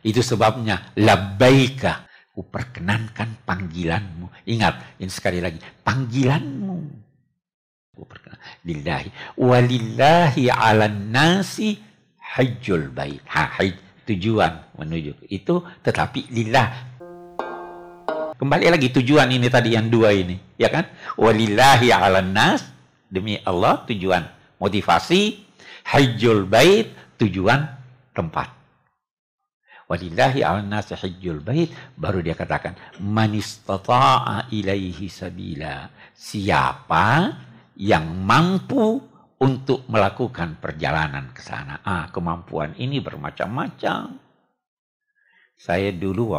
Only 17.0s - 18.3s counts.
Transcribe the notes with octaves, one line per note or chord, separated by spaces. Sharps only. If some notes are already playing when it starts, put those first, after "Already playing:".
Already playing: F3
F3
D#3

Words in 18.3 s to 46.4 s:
Kembali lagi tujuan ini tadi yang dua ini ya kan? Walillahi ala nas demi Allah tujuan motivasi. Hajjul bait tujuan tempat. Walillahi ala nas hajjul bait baru dia katakan man istata'a ilaihi sabila. Siapa yang mampu untuk melakukan perjalanan ke sana. Ah, kemampuan ini bermacam-macam. Saya dulu